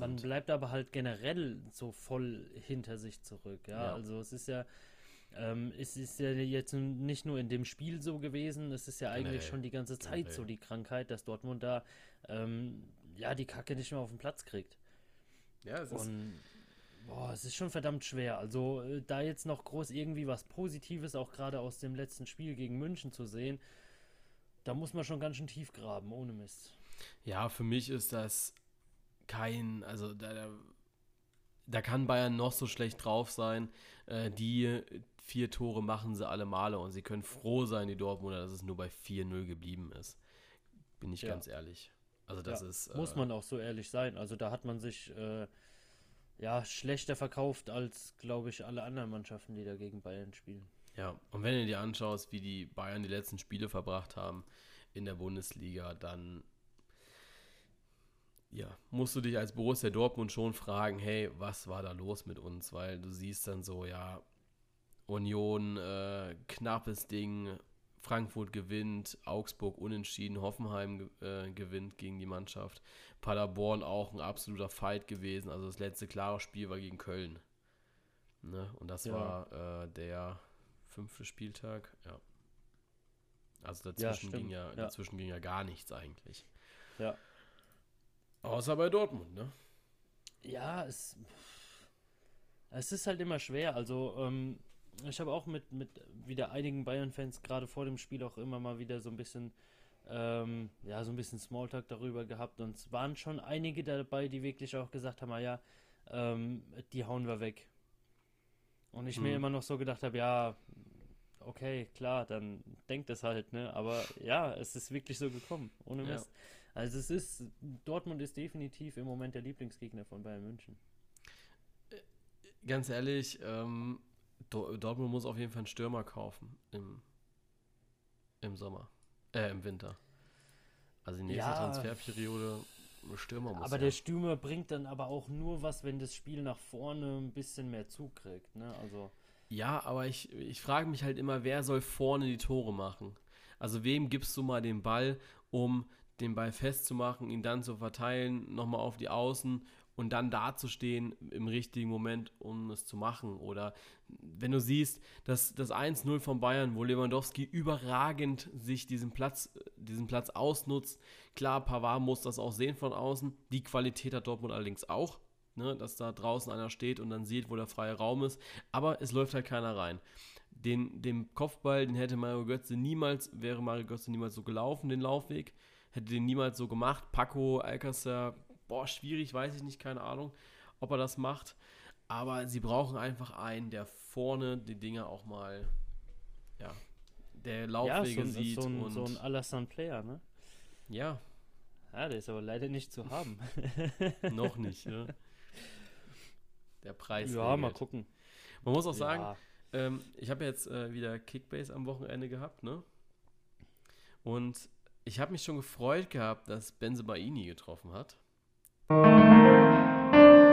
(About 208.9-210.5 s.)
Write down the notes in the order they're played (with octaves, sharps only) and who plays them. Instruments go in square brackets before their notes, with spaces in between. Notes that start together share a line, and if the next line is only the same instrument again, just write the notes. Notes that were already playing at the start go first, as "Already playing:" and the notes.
Already playing: [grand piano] D#3
A3
A3
A#3
C4
D4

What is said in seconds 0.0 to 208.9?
man bleibt aber halt generell so voll hinter sich zurück. Ja, ja. also es ist ja, ähm, es ist ja jetzt nicht nur in dem Spiel so gewesen, es ist ja eigentlich nee, schon die ganze Zeit nee. so die Krankheit, dass Dortmund da ähm, ja die Kacke nicht mehr auf den Platz kriegt. Ja, es ist. Und, boah, es ist schon verdammt schwer. Also, äh, da jetzt noch groß irgendwie was Positives auch gerade aus dem letzten Spiel gegen München zu sehen, da muss man schon ganz schön tief graben, ohne Mist. Ja, für mich ist das kein, also da, da kann Bayern noch so schlecht drauf sein. Äh, die vier Tore machen sie alle Male und sie können froh sein, die Dortmunder, dass es nur bei 4-0 geblieben ist. Bin ich ja. ganz ehrlich. Also das ja, ist. Muss äh, man auch so ehrlich sein. Also da hat man sich äh, ja schlechter verkauft als, glaube ich, alle anderen Mannschaften, die da gegen Bayern spielen. Ja, und wenn du dir anschaust, wie die Bayern die letzten Spiele verbracht haben in der Bundesliga, dann ja, musst du dich als Borussia Dortmund schon fragen, hey, was war da los mit uns? Weil du siehst dann so, ja, Union, äh, knappes Ding, Frankfurt gewinnt, Augsburg unentschieden, Hoffenheim äh, gewinnt gegen die Mannschaft, Paderborn auch ein absoluter Fight gewesen. Also das letzte klare Spiel war gegen Köln. Ne? Und das ja. war äh, der fünfte Spieltag, ja. Also dazwischen, ja, ging ja, ja, dazwischen ging ja gar nichts eigentlich. Ja. Außer bei Dortmund, ne? Ja, es, es ist halt immer schwer. Also, ähm, ich habe auch mit, mit wieder einigen Bayern-Fans gerade vor dem Spiel auch immer mal wieder so ein bisschen, ähm, ja, so ein bisschen Smalltalk darüber gehabt. Und es waren schon einige dabei, die wirklich auch gesagt haben, ah ja, ähm, die hauen wir weg. Und ich hm. mir immer noch so gedacht habe, ja, okay, klar, dann denkt es halt, ne? Aber ja, es ist wirklich so gekommen, ohne Mist. Ja. Also es ist, Dortmund ist definitiv im Moment der Lieblingsgegner von Bayern München. Ganz ehrlich, ähm, Dortmund muss auf jeden Fall einen Stürmer kaufen im, im Sommer, äh, im Winter. Also die nächste ja, Transferperiode Stürmer muss. Aber ja. der Stürmer bringt dann aber auch nur was, wenn das Spiel nach vorne ein bisschen mehr zukriegt, ne? Also Ja, aber ich, ich frage mich halt immer, wer soll vorne die Tore machen? Also wem gibst du mal den Ball, um den Ball festzumachen, ihn dann zu verteilen, nochmal auf die Außen und dann dazustehen im richtigen Moment, um es zu machen. Oder wenn du siehst, dass das 1-0 von Bayern, wo Lewandowski überragend sich diesen Platz, diesen Platz ausnutzt. Klar, Pavard muss das auch sehen von außen. Die Qualität hat Dortmund allerdings auch, ne, dass da draußen einer steht und dann sieht, wo der freie Raum ist. Aber es läuft halt keiner rein. Den, den Kopfball, den hätte Mario Götze niemals, wäre Mario Götze niemals so gelaufen, den Laufweg. Hätte den niemals so gemacht. Paco, Alcacer, boah, schwierig, weiß ich nicht, keine Ahnung, ob er das macht. Aber sie brauchen einfach einen, der vorne die Dinge auch mal, ja, der Laufwege ja, so, sieht. So ein, und so ein Alassane Player, ne? Ja. Ja, der ist aber leider nicht zu haben. Noch nicht, ne? Der Preis. Ja, regelt. mal gucken. Man muss auch sagen, ja. ähm, ich habe jetzt äh, wieder Kickbase am Wochenende gehabt, ne? Und ich habe mich schon gefreut gehabt, dass Benzebaini getroffen hat